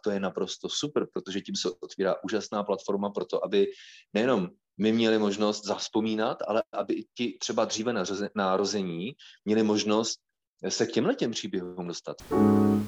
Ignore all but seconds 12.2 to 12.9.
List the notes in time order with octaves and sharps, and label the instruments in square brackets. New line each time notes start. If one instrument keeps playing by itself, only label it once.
[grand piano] G#2 G#3 C#4 F#4 A4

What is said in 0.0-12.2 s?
to je naprosto super, protože tím se otvírá úžasná platforma pro to, aby nejenom my měli možnost zaspomínat, ale aby i ti třeba dříve narození měli možnost se k těmhle těm příběhům dostat,